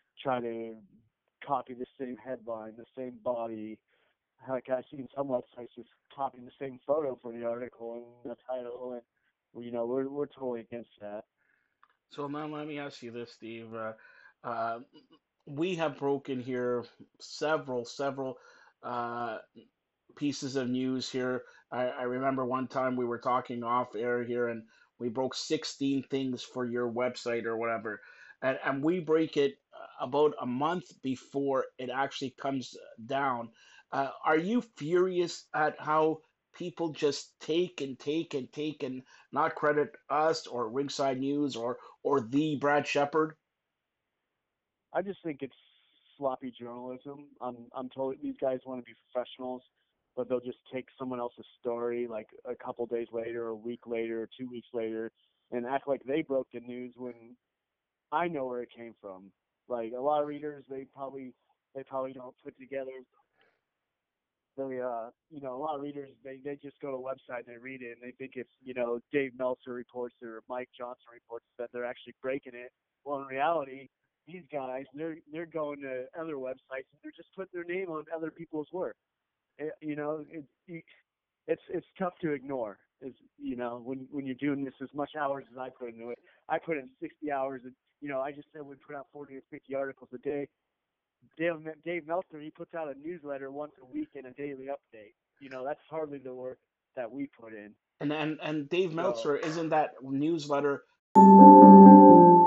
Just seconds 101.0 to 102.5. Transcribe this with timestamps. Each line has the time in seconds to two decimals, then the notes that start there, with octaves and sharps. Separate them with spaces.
101.15 G3 A5
101.39 D4 G4 C5
101.62 G3
101.85 D4 G4 C5
102.09 F3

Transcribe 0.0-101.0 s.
try to copy the same headline, the same body. Like I've seen some websites just copying the same photo for the article and the title, and you know we're we're totally against that. So now let me ask you this, Steve. Uh, uh, we have broken here several, several uh, pieces of news here. I, I remember one time we were talking off air here, and we broke 16 things for your website or whatever. And, and we break it uh, about a month before it actually comes down. Uh, are you furious at how people just take and take and take and not credit us or Ringside News or or the Brad Shepard? I just think it's sloppy journalism. I'm I'm told these guys want to be professionals, but they'll just take someone else's story like a couple days later, a week later, two weeks later, and act like they broke the news when I know where it came from. Like a lot of readers, they probably they probably don't put together. They, uh, you know, a lot of readers they they just go to a website and they read it and they think it's you know Dave Meltzer reports or Mike Johnson reports that they're actually breaking it. Well, in reality, these guys they're they're going to other websites and they're just putting their name on other people's work. It, you know, it, it, it's it's tough to ignore. Is you know when when you're doing this as much hours as I put into it. I put in 60 hours. And, you know, I just said we put out 40 or 50 articles a day. Dave, Dave Meltzer he puts out a newsletter once a week and a daily update. You know, that's hardly the work that we put in. And and and Dave So Meltzer isn't that newsletter?